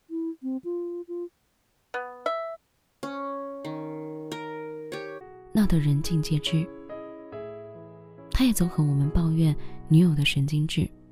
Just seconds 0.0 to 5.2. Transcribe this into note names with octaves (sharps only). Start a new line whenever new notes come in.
E4
C4
F4
F4
B3
E5
C#4
D#3
A#4
G4 C#5